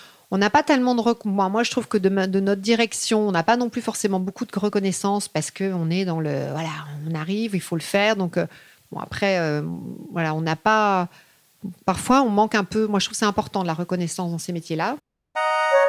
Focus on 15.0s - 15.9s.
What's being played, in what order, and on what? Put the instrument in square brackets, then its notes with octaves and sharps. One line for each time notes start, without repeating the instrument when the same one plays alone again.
[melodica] D#5 F#5 A#5
[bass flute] C#5